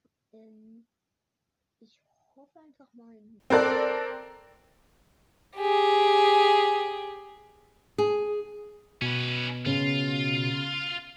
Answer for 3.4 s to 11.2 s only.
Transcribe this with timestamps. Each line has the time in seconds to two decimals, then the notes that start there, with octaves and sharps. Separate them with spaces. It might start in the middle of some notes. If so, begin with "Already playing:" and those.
3.50 C4 A4 A#4 D5 F#6
5.57 G4 G#4
7.98 G#4
9.02 B2 C#4 B4
9.66 C#3 F4